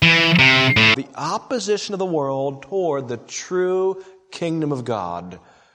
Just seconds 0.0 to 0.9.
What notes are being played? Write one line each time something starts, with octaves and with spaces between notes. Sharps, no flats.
E3
C3
A2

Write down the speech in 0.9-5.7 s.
the opposition of the world toward the true kingdom of God.